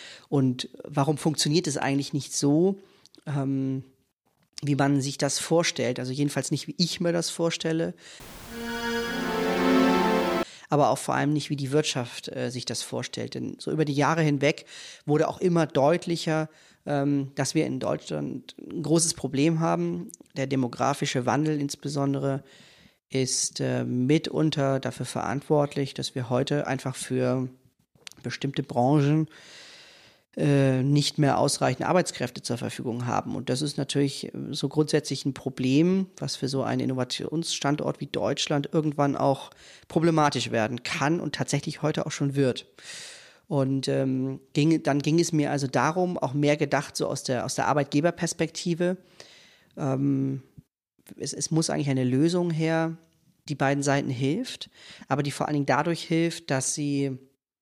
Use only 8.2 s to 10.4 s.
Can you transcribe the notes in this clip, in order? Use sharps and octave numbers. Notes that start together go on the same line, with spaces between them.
A#3 A#4 F#6 G#6
F3 F#3 A3 C4 A4
E4 F4 E5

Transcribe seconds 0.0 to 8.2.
und warum funktioniert es eigentlich nicht so, ähm, wie man sich das vorstellt? Also jedenfalls nicht, wie ich mir das vorstelle,